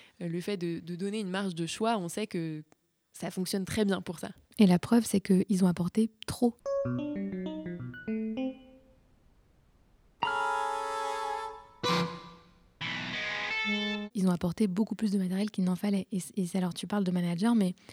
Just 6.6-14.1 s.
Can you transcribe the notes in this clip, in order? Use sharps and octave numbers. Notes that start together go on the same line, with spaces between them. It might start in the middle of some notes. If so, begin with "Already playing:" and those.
C#5
B2
D4
G3
F#3
D#4
F3
B2
F#6
A3
C4
C#4 G#4 A4 A#5 B5 F6
F2 B4 C6 D6
B1 E3
G#3 B3
A4
G#3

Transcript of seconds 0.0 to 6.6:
le fait de donner une marge de choix, on sait que ça fonctionne très bien pour ça. Et la preuve, c'est qu'ils ont apporté trop.